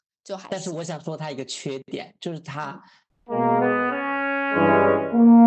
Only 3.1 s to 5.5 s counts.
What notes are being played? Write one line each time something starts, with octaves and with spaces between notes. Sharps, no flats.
B2 G#3 A#3
B3
C#4
G2 E3 G#3
A#3